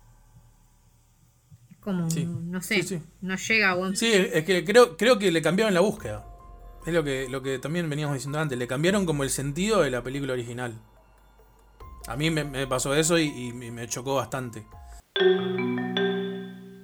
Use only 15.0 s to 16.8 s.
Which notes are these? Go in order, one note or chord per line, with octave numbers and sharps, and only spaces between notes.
G4
F#3 F#4
B2
B3
F#3
F#3 G4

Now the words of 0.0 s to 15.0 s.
Como, Sí, no sé, sí, sí. no llega a buen... Sí, es que creo, creo que le cambiaron la búsqueda. Es lo que, lo que también veníamos diciendo antes. Le cambiaron como el sentido de la película original. A mí me, me pasó eso y, y me chocó bastante.